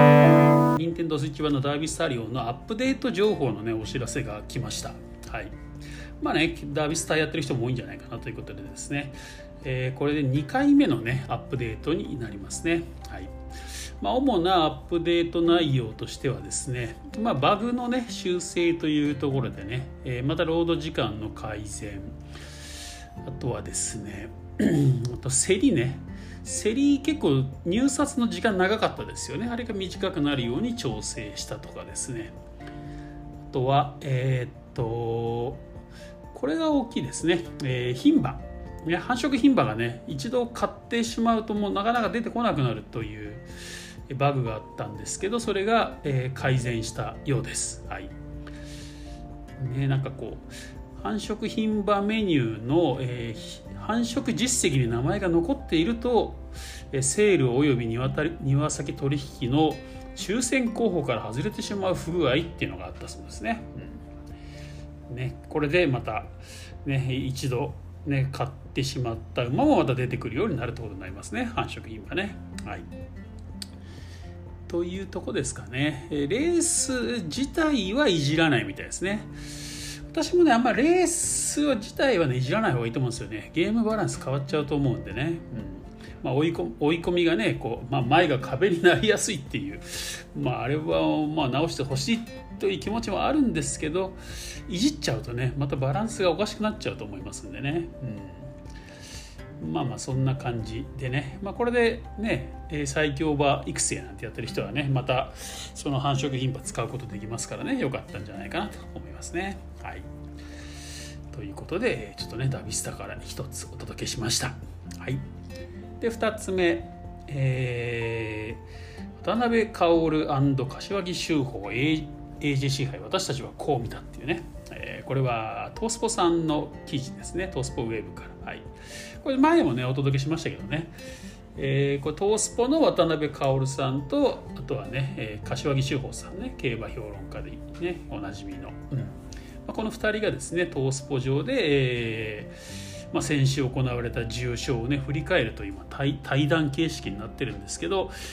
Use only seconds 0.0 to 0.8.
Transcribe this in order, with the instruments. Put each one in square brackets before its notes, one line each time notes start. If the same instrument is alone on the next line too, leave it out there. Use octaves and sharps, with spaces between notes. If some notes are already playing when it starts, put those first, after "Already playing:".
Already playing: [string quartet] D3 [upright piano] B3
[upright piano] E4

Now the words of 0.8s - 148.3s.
任天堂スイッチ版のダービスタリオンのアップデート情報のねお知らせが来ました。はい。まあねダービスターやってる人も多いんじゃないかなということでですね、えー、これで2回目のねアップデートになりますね。はい。まあ、主なアップデート内容としてはですね、まあ、バグの、ね、修正というところでね、えー、またロード時間の改善あとはですねあと競りね競り結構入札の時間長かったですよね。あれが短くなるように調整したとかですね。あとはえー、っとこれが大きいですね、えー、牝馬。繁殖牝馬がね一度買ってしまうともうなかなか出てこなくなるというバグがあったんですけどそれが、え、改善したようです。はいね、なんかこう繁殖牝馬メニューの、えー、繁殖実績に名前が残っていると、え、セール及び庭庭先取引の抽選候補から外れてしまう不具合っていうのがあったそうですね。うん、ねこれでまた、ね、一度、ね、買ってしまった馬もまた出てくるようになるってことになりますね繁殖牝馬ね。はいというとこですかね。レース自体はいじらないみたいですね。私もね、あんまレース自体はね、いじらない方がいいと思うんですよね。ゲームバランス変わっちゃうと思うんでね。うんまあ、追い込みがねこう、まあ、前が壁になりやすいっていう、まあ、あれは、まあ、直してほしいという気持ちもあるんですけどいじっちゃうとねまたバランスがおかしくなっちゃうと思いますんでね。うんまあまあそんな感じでね、まあ、これでね最強馬育成なんてやってる人はねまたその繁殖頻繁使うことできますからね。よかったんじゃないかなと思いますね。はい、ということでちょっとねダビスタから一つお届けしました。はい、で2つ目、えー、渡辺薫柏木修法 AGC 杯。私たちはこう見たっていうね、これはトースポさんの記事ですね。トースポウェブから。はい。これ前もねお届けしましたけどね、えー、これトースポの渡辺薫さんとあとはね、えー、柏木志保さんね。競馬評論家でねおなじみの、うん。ま あ、この2人がですねトースポ上で、えーまあ、先週行われた重賞をね振り返るという対対談形式になってるんですけど